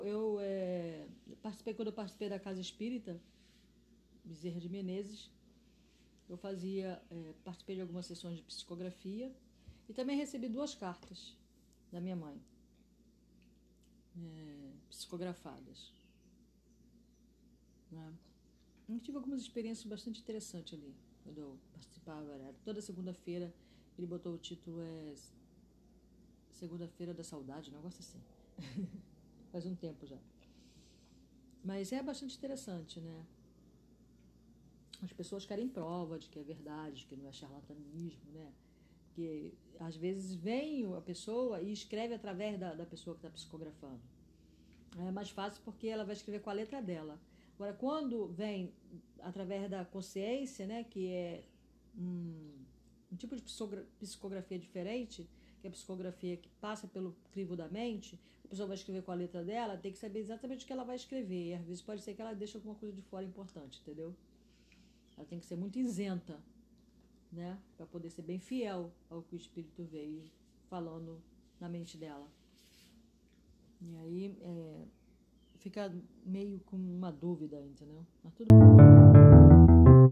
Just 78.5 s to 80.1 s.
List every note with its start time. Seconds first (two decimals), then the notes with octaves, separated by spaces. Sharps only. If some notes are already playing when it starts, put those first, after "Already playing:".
Already playing: A2 A3
78.61 G2
78.79 D3
78.97 G2
79.15 D3
79.32 E2
79.50 E2
79.68 E2
79.86 C3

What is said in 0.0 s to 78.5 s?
eu é, participei, quando eu participei da Casa Espírita, Bezerra de Menezes, eu fazia, é, participei de algumas sessões de psicografia e também recebi duas cartas da minha mãe, é, psicografadas. Né? Eu tive algumas experiências bastante interessantes ali, quando eu participava. Era toda segunda-feira ele botou o título é Segunda-feira da Saudade, um negócio assim. Faz um tempo já. Mas é bastante interessante, né? As pessoas querem prova de que é verdade, de que não é charlatanismo, né? Porque às vezes vem a pessoa e escreve através da, da pessoa que está psicografando. É mais fácil porque ela vai escrever com a letra dela. Agora, quando vem através da consciência, né, que é um, um tipo de psicografia diferente, que é a psicografia que passa pelo crivo da mente, a pessoa vai escrever com a letra dela, tem que saber exatamente o que ela vai escrever. E às vezes pode ser que ela deixe alguma coisa de fora importante, entendeu? Ela tem que ser muito isenta né? Para poder ser bem fiel ao que o Espírito veio falando na mente dela. E aí é, fica meio com uma dúvida, entendeu? Mas tudo